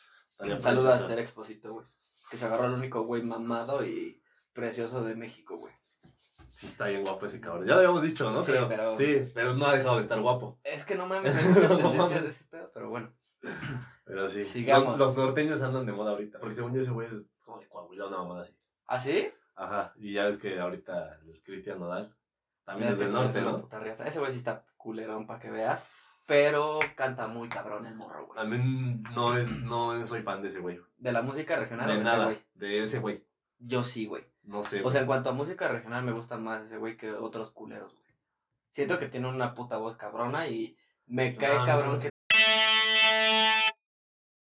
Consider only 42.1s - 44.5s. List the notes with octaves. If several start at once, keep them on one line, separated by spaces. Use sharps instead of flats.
A4 E5